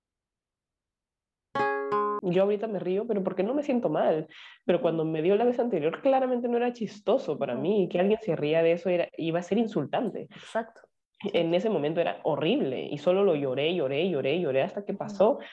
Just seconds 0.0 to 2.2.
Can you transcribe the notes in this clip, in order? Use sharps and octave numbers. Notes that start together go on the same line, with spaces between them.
C#4 G#4
G#3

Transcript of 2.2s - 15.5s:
Yo ahorita me río, pero porque no me siento mal. Pero cuando me dio la vez anterior, claramente no era chistoso para mí. Que alguien se ría de eso era, iba a ser insultante. Exacto. En ese momento era horrible y solo lo lloré, lloré, lloré, lloré hasta que pasó